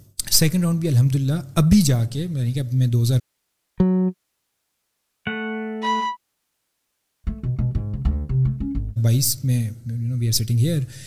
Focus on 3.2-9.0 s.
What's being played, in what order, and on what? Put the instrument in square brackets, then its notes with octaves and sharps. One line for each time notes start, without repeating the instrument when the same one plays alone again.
[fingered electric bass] F#3
[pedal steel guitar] A3 F#5
[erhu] B5
[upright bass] A3
B2
B2
G#2
C#3
D2
C3
A3
C#4
G#1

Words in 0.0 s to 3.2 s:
سیکنڈ راؤنڈ بھی الحمد للہ اب بھی جا کے میں نے کہا میں دو ہزار